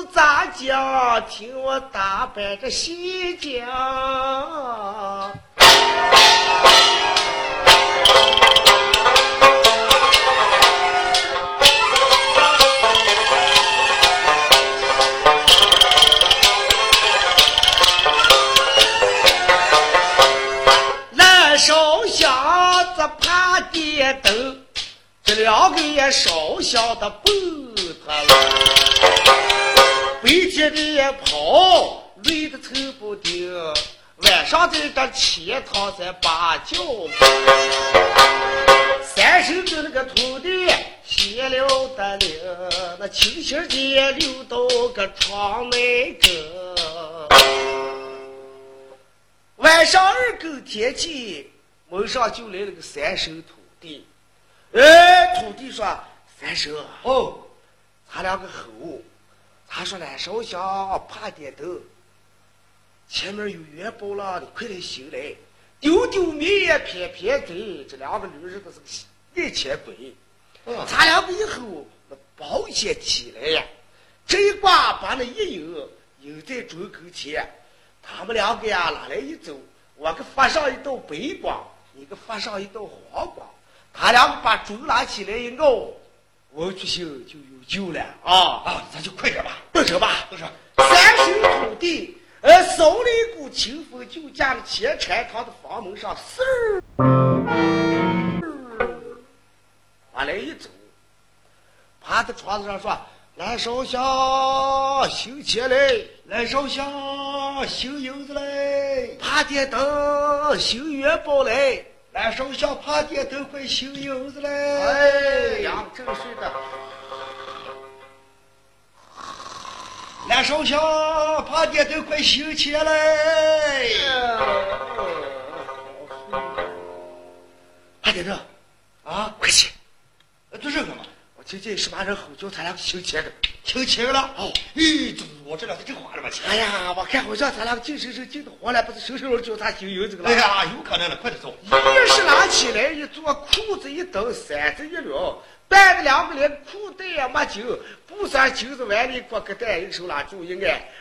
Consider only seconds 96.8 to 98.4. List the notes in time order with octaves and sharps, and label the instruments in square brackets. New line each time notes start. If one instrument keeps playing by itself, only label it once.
[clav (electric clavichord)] C3 D5 [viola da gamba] F3 A3
[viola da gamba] A2 E3 G3 [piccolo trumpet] A#4 [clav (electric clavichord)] G#5
[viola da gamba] A#2 F3 F#3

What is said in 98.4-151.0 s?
儿往来一走，趴在床子上说：“来烧香，行钱来；来烧香，行银子嘞，爬点灯，行元宝来。”来烧香，怕爹都快行油子嘞。哎呀，正是的，来烧香，怕爹都快行钱嘞。趴点灯，啊，快去！这个干嘛？我听见十八人吼叫他俩行钱的。听清了？哦，咦，我这两天真花了吧钱？哎呀，我看好像咱俩精神神精的慌了，不是收拾了叫他经营这个了。哎呀，有可能了，快点走。一是拿起来一坐，裤子一蹬，衫子一撩，带着两个连裤带也没紧，布衫揪子碗里过个蛋，一手拉住一按，